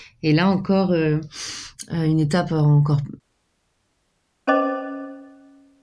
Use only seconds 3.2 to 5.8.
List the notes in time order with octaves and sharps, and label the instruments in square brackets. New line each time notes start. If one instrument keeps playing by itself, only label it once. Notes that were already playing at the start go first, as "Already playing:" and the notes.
[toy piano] C#4 B4 C5 D#5 D6